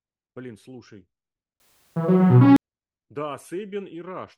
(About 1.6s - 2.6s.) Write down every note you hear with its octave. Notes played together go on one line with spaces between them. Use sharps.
E3
F#3
F#3
B2
C#4